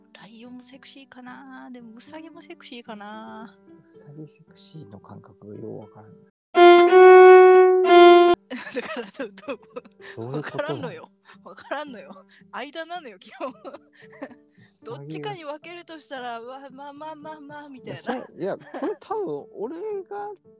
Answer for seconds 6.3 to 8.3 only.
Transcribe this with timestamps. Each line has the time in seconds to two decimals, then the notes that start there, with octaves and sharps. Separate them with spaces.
6.56 F4
6.89 F#4
7.86 F4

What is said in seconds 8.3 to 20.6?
だからどどういうことからんのよ分からんのよ間なのよ基本どっちかに分けるとしたら、うわまあまあまあまあみたいな。さいや、これ多分、俺が